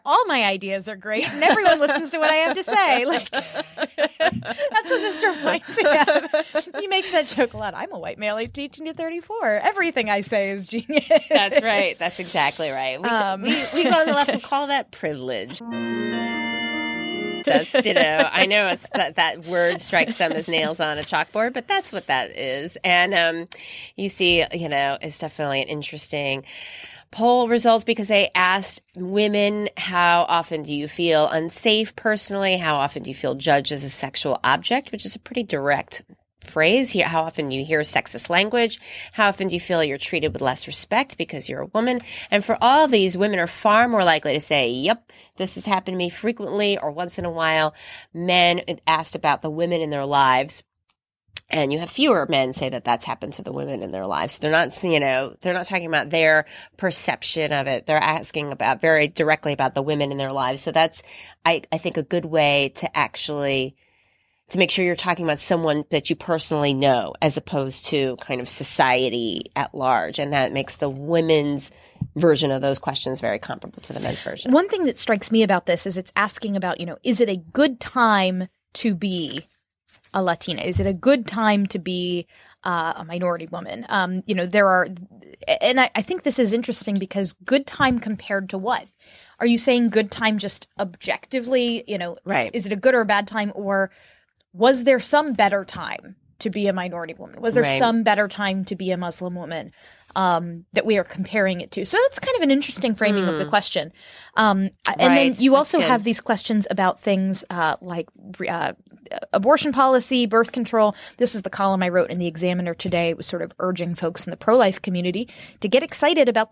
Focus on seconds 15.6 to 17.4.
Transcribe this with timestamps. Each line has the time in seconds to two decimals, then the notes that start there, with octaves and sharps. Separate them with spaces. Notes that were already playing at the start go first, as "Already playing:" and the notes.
Already playing: A#3
15.71 A#2 C5 D#5
15.91 G#3
16.12 A#3 D5 F5
16.32 D#4
16.52 A#3
16.73 D#4
16.93 F3
17.13 G#3